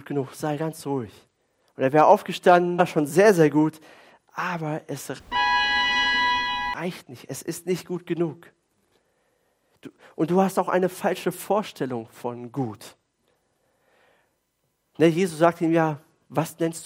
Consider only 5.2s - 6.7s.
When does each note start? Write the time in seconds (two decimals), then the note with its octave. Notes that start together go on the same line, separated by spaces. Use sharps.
5.32 G#5 B5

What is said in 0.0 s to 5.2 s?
genug. Sei ganz ruhig. Und er wäre aufgestanden, war schon sehr, sehr gut, aber es